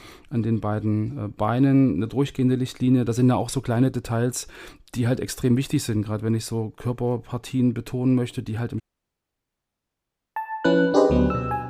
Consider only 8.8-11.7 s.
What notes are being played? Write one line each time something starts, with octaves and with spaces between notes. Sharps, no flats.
A5
F3 C#4 E4 B4 F#6
D4 G4 G#4 B4 C5 D#5
D2 F#3 B3
B2 E6
G#5